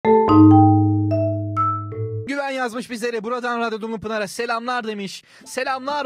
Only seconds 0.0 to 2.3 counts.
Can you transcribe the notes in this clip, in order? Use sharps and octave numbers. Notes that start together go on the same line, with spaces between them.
A3 G4 A4
G#2 D#4
G5
E5
E6
A2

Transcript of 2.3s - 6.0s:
Güven yazmış bizlere. Buradan Radyo Dumlu Pınar'a selamlar demiş. Selamlar